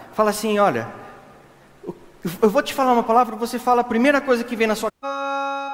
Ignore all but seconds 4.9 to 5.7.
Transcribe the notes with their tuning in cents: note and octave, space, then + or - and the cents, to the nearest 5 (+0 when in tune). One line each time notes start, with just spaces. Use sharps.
C#4 -5 D#6 +30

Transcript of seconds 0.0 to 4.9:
fala assim: olha, eu vou te falar uma palavra, você fala a primeira coisa que vem na sua